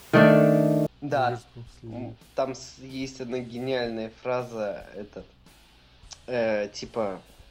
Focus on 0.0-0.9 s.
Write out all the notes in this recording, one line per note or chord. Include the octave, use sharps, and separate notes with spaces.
D#3 A3 D4